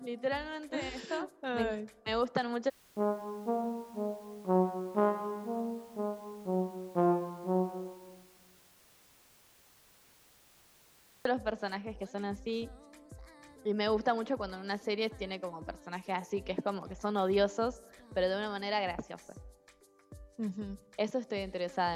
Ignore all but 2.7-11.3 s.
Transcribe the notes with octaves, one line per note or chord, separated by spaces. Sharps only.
G#3
A#3
G#3
F#3
G#3
A#3
G#3
F#3
F3
F#3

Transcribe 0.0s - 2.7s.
Literalmente eso. Me, gustan mucho